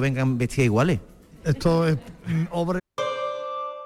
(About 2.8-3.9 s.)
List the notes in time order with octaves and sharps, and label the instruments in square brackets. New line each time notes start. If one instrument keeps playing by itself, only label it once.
[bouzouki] D4 [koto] C5 [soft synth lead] D6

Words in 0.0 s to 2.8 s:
vengan vestidas iguales? Esto es obra